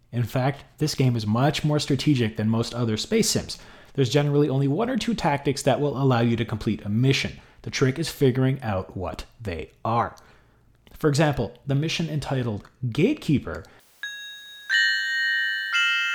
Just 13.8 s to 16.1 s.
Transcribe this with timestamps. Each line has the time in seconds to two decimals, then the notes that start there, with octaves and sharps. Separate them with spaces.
14.03 G#6
14.70 G6 A6 A#6 F#7
15.73 F6 C7 E7 F#7